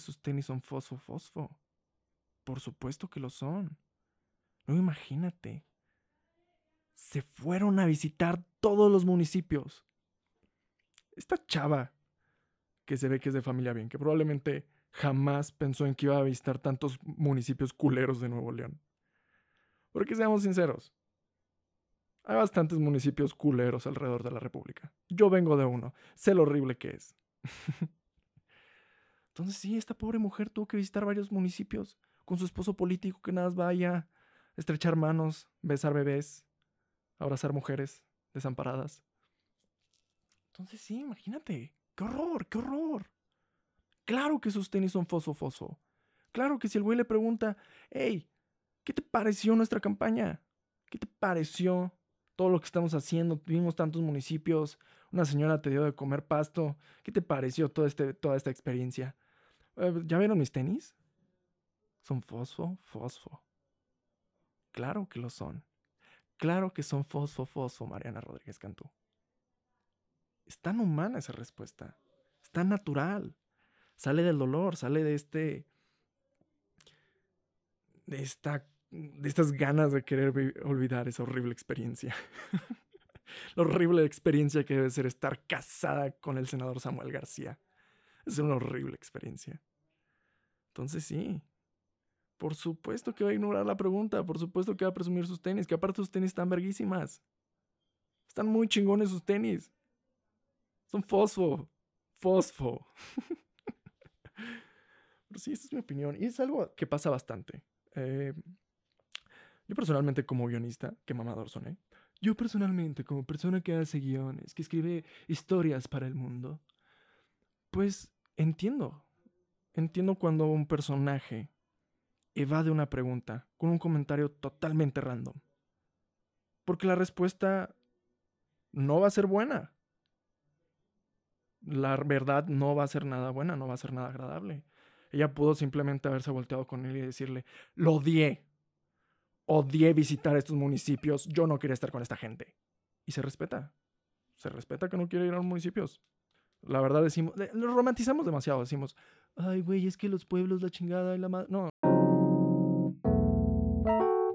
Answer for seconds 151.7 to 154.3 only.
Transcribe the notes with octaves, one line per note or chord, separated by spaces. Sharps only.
C#3 F3 F#3 C4 D#4
B1 E2 A3 B3
A3 E5 A#5
F#4 A4 G5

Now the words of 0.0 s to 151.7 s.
sus tenis son fosfo, fosfo. Por supuesto que lo son. No imagínate. Se fueron a visitar todos los municipios. Esta chava que se ve que es de familia bien, que probablemente jamás pensó en que iba a visitar tantos municipios culeros de Nuevo León. Porque seamos sinceros, Hay bastantes municipios culeros alrededor de la República. Yo vengo de uno. Sé lo horrible que es. Entonces sí, esta pobre mujer tuvo que visitar varios municipios con su esposo político que nada más vaya a estrechar manos, besar bebés, abrazar mujeres desamparadas. Entonces sí, imagínate. ¡Qué horror! ¡Qué horror! Claro que sus tenis son fosfo fosfo. Claro que si el güey le pregunta, hey, ¿qué te pareció nuestra campaña? ¿Qué te pareció todo lo que estamos haciendo? Vimos tantos municipios, una señora te dio de comer pasto. ¿Qué te pareció todo este, toda esta experiencia? Eh, ¿Ya vieron mis tenis? Son fosfo, fosfo. Claro que lo son. Claro que son fosfo, fosfo, Mariana Rodríguez Cantú. Es tan humana esa respuesta. Es tan natural. Sale del dolor, sale de este. de esta. de estas ganas de querer olvidar esa horrible experiencia. La horrible experiencia que debe ser estar casada con el senador Samuel García. Es una horrible experiencia. Entonces sí, por supuesto que va a ignorar la pregunta, por supuesto que va a presumir sus tenis, que aparte sus tenis están verguísimas. Están muy chingones sus tenis. Son fosfo, fosfo. Pero sí, esta es mi opinión. Y es algo que pasa bastante. Eh, yo personalmente como guionista, que mamador soné, yo personalmente como persona que hace guiones, que escribe historias para el mundo, pues entiendo. Entiendo cuando un personaje evade una pregunta con un comentario totalmente random. Porque la respuesta no va a ser buena. La verdad no va a ser nada buena, no va a ser nada agradable. Ella pudo simplemente haberse volteado con él y decirle, lo odié. Odié visitar estos municipios, yo no quería estar con esta gente. Y se respeta. Se respeta que no quiere ir a los municipios. La verdad decimos, lo romantizamos demasiado, decimos, ay güey, es que los pueblos, la chingada y la madre... No,